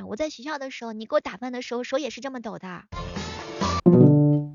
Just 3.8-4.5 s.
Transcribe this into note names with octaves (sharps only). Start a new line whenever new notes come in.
F3
B2
D3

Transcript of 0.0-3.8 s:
我在学校的时候，你给我打饭的时候手也是这么抖的。